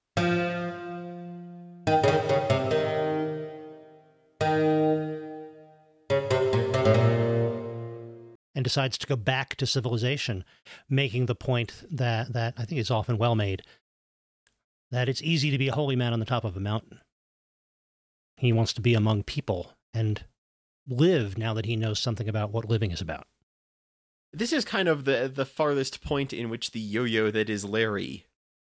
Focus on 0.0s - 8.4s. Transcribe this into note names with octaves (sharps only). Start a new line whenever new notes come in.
F3
D#3
C#3
D#3
C#3
C3
D#3
D#3
C#3
C3
A#2
C3
A2
A#2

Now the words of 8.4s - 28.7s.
and decides to go back to civilization, making the point that, that I think is often well made that it's easy to be a holy man on the top of a mountain. He wants to be among people and live now that he knows something about what living is about. This is kind of the the farthest point in which the yo-yo that is Larry